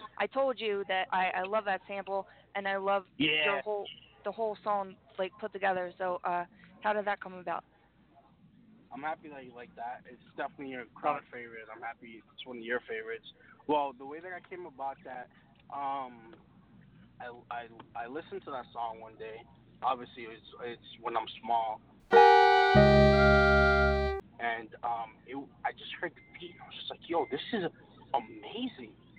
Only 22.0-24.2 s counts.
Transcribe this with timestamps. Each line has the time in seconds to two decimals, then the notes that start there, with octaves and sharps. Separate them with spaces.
22.13 G4 A#4 F#5 G#5
22.75 C#2 D#5
23.13 F5